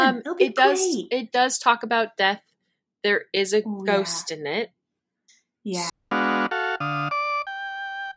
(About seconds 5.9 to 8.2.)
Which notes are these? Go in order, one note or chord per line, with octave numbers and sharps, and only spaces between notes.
G#3 B3 D4 F#4 F5
F#4 A4 F5
D3 F5 D#6
D5 D6
G5